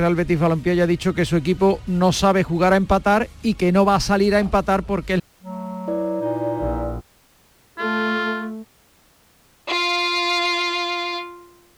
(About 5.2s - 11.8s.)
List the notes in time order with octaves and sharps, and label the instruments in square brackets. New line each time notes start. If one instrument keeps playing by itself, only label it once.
[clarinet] F#3 [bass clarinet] A3
[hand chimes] E4 B4 D5
[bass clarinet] A#2 [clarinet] D#4
[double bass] A#1
[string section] A3 [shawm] F4
[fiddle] F4 F5